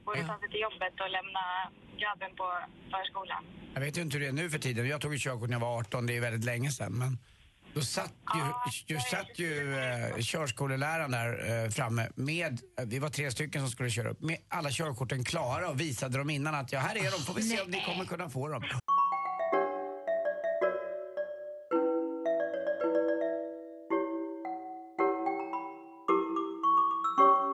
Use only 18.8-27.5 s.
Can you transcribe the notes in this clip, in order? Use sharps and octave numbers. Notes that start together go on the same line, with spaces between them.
C#6
B5
G5
F#5
E5
D4 G4 A#4 C#5 F#5
E5
D5
E5
F#4 A#4 C#5 D5
D5
C#4 E4 B4
E5
D5
C#5
D5
E4 B4 D5
D5
D5
E5
E4 G4 C#5
F#5
E4 G4 A#4 C#5 F#5
G5
A#5
B5
E4 G4 A#4 D6
D6
C#6
D6
D6
E6
C#4 G4 C#5 C#6